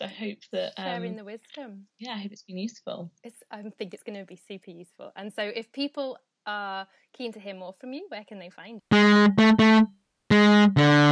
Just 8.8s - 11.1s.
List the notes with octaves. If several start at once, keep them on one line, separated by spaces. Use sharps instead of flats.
G#3
A3
A3
G#3
D3